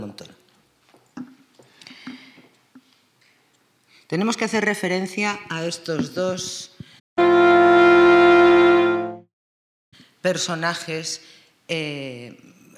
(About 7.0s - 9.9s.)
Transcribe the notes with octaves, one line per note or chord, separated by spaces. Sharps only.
A2 F3 F4